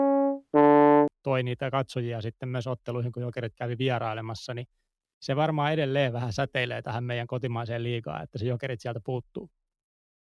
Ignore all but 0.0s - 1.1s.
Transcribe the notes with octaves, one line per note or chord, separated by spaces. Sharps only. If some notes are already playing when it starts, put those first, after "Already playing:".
Already playing: C#4
D3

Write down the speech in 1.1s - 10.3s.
toi niitä katsojia sitten myös otteluihin, kun jokerit kävi vierailemassa, niin se varmaan edelleen vähän säteilee tähän meidän kotimaiseen liigaan, että se jokerit sieltä puuttuu.